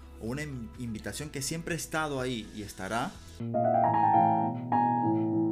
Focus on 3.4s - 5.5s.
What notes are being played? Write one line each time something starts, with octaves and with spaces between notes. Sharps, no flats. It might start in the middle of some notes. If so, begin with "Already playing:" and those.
Already playing: A#2
A#2 D#5 F5
E5 F#5
F5 G5
A2 E3 G#5 A#5
G#5 A#5
G5 A5
A2 E3 F5 G5
B2
B2 G#5 A#5
A2 E3
E3